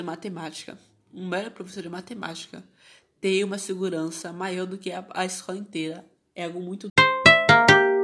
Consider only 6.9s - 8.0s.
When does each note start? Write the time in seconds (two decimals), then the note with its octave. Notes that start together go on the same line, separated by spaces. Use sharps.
6.98 C5
7.26 E5
7.49 A#3
7.68 G4